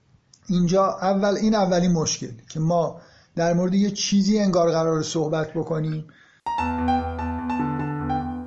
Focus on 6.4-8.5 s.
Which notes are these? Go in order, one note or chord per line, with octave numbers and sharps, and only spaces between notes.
A#5
E2 A5
E2
G5
E2
E2 A5
E2
A5
D3
D3 A5
E2
G5
E2